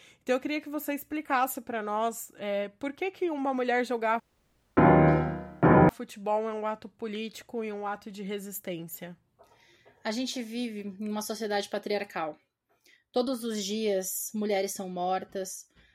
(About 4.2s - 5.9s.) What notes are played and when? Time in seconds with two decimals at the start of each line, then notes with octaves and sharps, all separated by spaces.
4.77 D#2 D#3 F#3 B3 F4
5.63 F1 D#2 D#3 F#3 B3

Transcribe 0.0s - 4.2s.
Então eu queria que você explicasse para nós é, por que, que uma mulher jogar